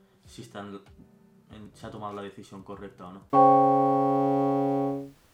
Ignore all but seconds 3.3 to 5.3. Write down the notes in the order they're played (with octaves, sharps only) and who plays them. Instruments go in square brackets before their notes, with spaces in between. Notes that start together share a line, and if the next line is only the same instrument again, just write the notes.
[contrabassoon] C#3 [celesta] C5 G5 C#6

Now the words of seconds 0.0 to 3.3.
si están se ha tomado la decisión correcta o no.